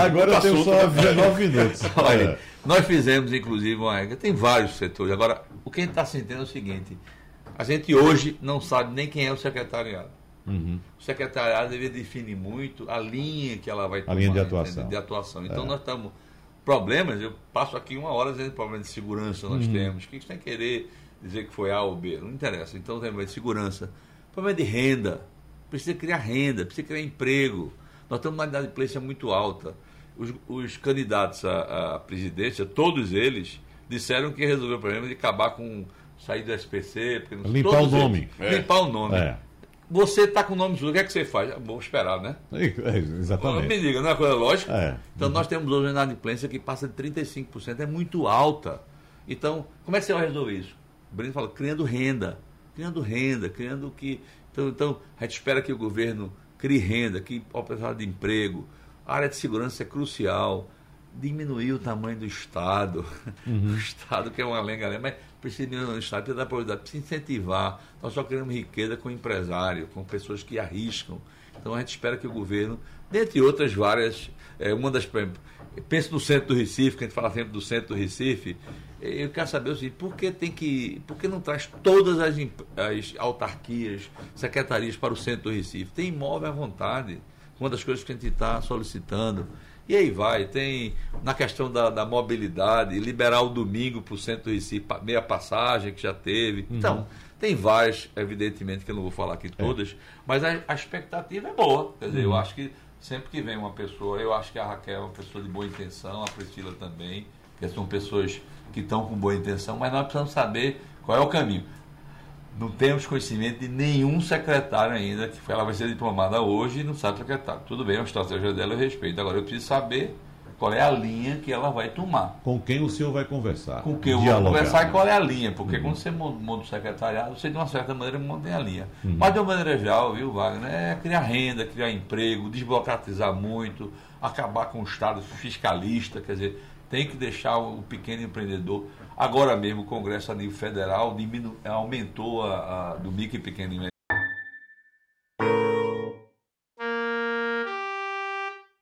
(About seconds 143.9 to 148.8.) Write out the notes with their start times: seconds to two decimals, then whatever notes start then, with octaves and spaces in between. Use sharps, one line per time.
144.10 A6
145.40 A2 C#3 A#4 B4
146.79 A#3
147.66 G4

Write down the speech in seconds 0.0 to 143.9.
Agora eu tenho só 19 minutos. Olha, é. Nós fizemos, inclusive, uma regra. Tem vários setores. Agora, o que a gente está sentindo é o seguinte: a gente hoje não sabe nem quem é o secretariado. Uhum. O secretariado deveria definir muito a linha que ela vai tomar. A linha de atuação. De atuação. Então é. nós estamos. Problemas, eu passo aqui uma hora dizendo problemas de segurança nós uhum. temos. Que sem querer dizer que foi A ou B. Não interessa. Então tem problema de segurança. Problema de renda. Precisa criar renda, precisa criar emprego. Nós estamos numa inadimplência muito alta. Os, os candidatos à, à presidência, todos eles, disseram que resolveu o problema de acabar com sair do SPC. Limpar o nome. Eles, é. Limpar o nome. É. Você está com o nome sujo, o que é que você faz? Vou esperar, né? É, exatamente. Me diga, não é coisa lógica? É. Então nós temos hoje uma inadimplência que passa de 35%, é muito alta. Então, como é que você vai resolver isso? O Breno fala, criando renda. Criando renda, criando que. Então, então, a gente espera que o governo crie renda, que oportunidade de emprego. A área de segurança é crucial diminuir o tamanho do Estado. Uhum. O Estado que é uma lenga, mas precisa diminuir o Estado, precisa dar prioridade, precisa incentivar. Nós só queremos riqueza com empresário, com pessoas que arriscam. Então a gente espera que o governo, dentre outras várias, é, uma das. Pensa no centro do Recife, que a gente fala sempre do centro do Recife. Eu quero saber o seguinte, por que tem que. Por que não traz todas as, as autarquias, secretarias para o centro do Recife? Tem imóvel à vontade. Uma das coisas que a gente está solicitando. E aí vai, tem na questão da, da mobilidade, liberar o domingo para o centro do Recife, meia passagem que já teve. Uhum. Então, tem várias, evidentemente, que eu não vou falar aqui todas, é. mas a, a, expectativa é boa. Quer dizer, uhum. eu acho que sempre que vem uma pessoa, eu acho que a Raquel é uma pessoa de boa intenção, a Priscila também, que são pessoas que estão com boa intenção, mas nós precisamos saber qual é o caminho não temos conhecimento de nenhum secretário ainda, que ela vai ser diplomada hoje e não sabe secretário. Tudo bem, é uma estratégia dela, eu respeito. Agora eu preciso saber qual é a linha que ela vai tomar. Com quem o senhor vai conversar? Com quem eu vou conversar e qual é a linha, porque uhum. quando você monta o secretariado, você de uma certa maneira mantém a linha. Uhum. Mas de uma maneira geral, viu, Wagner, é criar renda, criar emprego, desburocratizar muito, acabar com o Estado fiscalista, quer dizer, tem que deixar o pequeno empreendedor. Agora mesmo o Congresso a nível federal diminu, aumentou a, a, do micro e pequeno